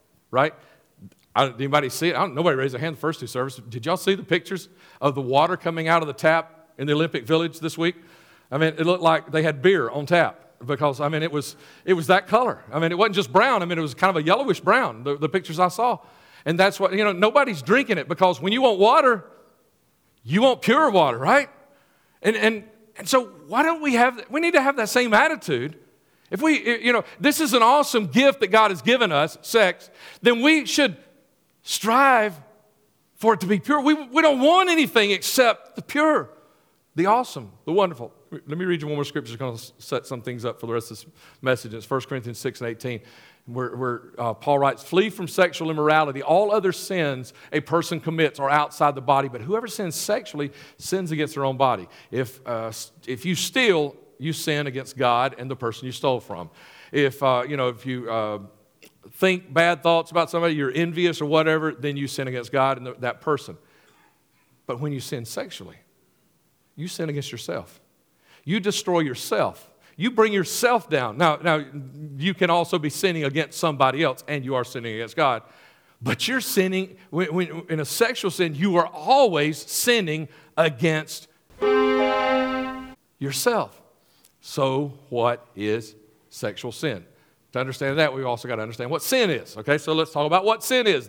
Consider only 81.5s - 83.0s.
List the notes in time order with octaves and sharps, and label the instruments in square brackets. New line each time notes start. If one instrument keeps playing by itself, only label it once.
[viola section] C4 [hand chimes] G#4
[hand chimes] C5 D#5 G#5